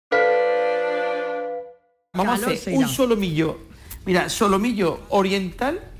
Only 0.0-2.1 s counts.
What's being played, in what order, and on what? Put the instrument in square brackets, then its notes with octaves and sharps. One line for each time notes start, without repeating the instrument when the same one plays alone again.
[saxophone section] F3 D4 [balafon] A4 [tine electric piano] B4 F5 B6